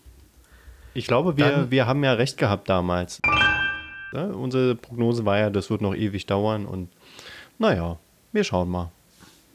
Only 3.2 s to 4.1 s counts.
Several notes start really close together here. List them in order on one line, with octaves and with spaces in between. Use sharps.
D7 D6 E7 G7 G6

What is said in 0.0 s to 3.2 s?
Ich glaube, wir, Dann- wir haben ja recht gehabt damals.